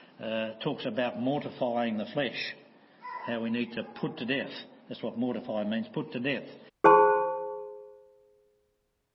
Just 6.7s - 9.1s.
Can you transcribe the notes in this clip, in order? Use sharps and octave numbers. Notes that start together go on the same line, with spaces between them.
G#4 C5 A5 C6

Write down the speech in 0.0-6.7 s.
uh, talks about mortifying the flesh, how we need to put to death. That's what mortify means, put to death